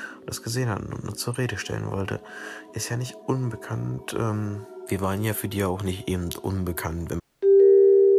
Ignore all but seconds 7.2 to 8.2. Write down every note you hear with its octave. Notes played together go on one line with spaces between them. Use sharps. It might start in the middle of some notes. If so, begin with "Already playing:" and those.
G4
A#4